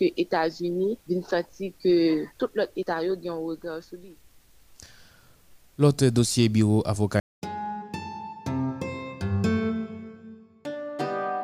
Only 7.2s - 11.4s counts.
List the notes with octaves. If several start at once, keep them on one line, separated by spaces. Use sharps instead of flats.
G#3
A5
C3
C5
G2
A3
D4
G3 B3 G4 D#5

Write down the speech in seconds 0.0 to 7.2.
les États-Unis viennent tout l'autre État a un regard sur lui. L'autre dossier bureau avocat